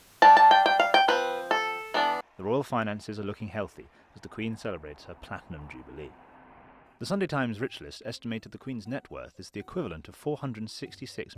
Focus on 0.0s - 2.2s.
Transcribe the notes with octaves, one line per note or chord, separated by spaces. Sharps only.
G3 D4 A5
A5
G5
G5
F5
G5
F3 C4 B4
A4
E3 B3 D4